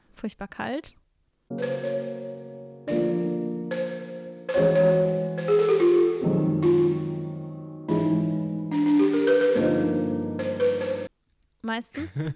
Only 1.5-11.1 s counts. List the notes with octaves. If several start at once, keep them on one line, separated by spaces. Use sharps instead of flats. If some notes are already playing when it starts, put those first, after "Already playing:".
Already playing: C#3 F#3 A#3 C#4 F#4
B4
C5
C#5
D3 F3 A#3 D5
C5
C5
E3 G#3 C#4 F#4 C#5
C#5
C5
G#4
A4
G4
F4
F#2 D#3 G#3 C4
F4
G#2 E3 G#3 C#4 D#4 E4
D4
D4
G4
A#4
B4
B4
G2 D3 F3 A#3 D#4 C5
C5
B4
C5